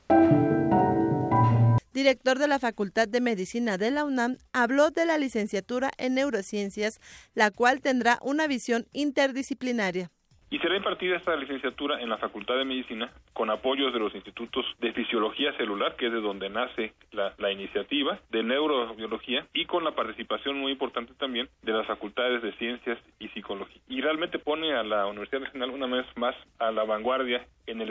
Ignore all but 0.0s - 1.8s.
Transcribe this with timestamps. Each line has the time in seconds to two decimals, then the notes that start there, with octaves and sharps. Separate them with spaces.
0.10 E4 E5 G5
0.31 D3
0.51 A#3
0.71 G3 F#5 A#5
0.92 E4
1.11 D3
1.31 A#2 G5 B5
1.51 A#2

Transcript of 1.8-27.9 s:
director de la Facultad de Medicina de la UNAM, habló de la licenciatura en neurociencias, la cual tendrá una visión interdisciplinaria. Y será impartida esta licenciatura en la Facultad de Medicina con apoyos de los institutos de fisiología celular, que es de donde nace la, iniciativa, de neurobiología y con la participación muy importante también de las facultades de ciencias y psicología. Y realmente pone a la Universidad Nacional una vez más a la vanguardia en el